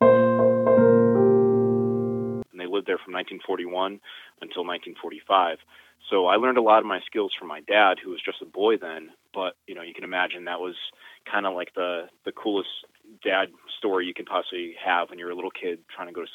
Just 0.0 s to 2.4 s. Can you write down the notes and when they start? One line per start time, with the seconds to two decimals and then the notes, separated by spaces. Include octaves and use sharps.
0.01 A#2 C5
0.39 C5
0.66 C5
0.77 A#2 A#4
1.15 G4
1.53 A#2